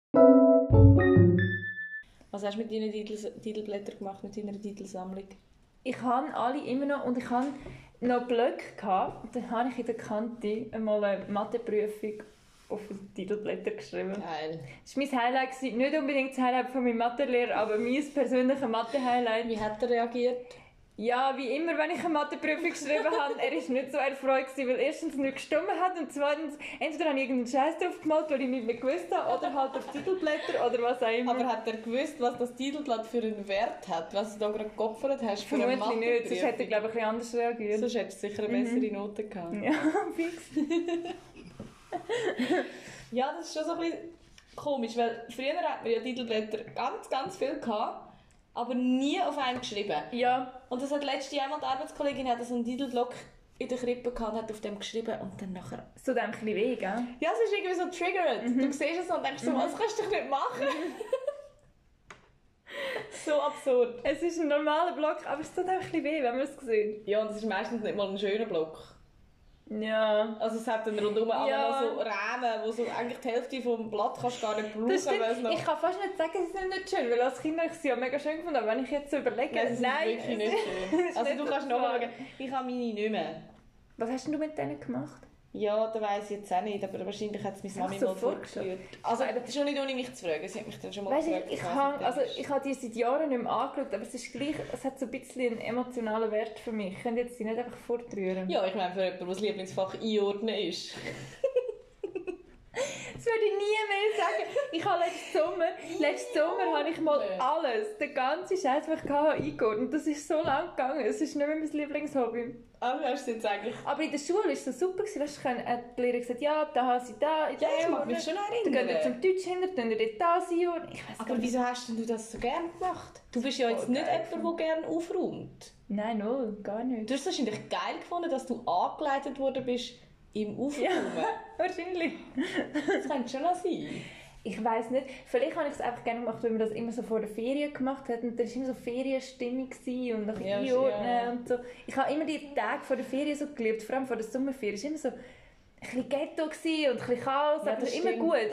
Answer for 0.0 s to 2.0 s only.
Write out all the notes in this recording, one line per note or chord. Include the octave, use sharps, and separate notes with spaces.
C4 C#4 B4 E5
A#1 G2 C#4 A4
C#4 F#4 D#6 A#6
G#2 F3 F#3
A6